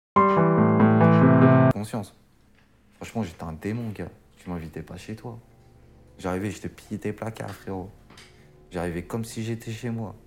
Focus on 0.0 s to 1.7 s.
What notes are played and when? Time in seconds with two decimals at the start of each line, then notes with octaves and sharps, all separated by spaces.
0.16 G3 C6
0.37 E3
0.58 A2
0.80 A2
1.01 E3
1.22 C3
1.42 C3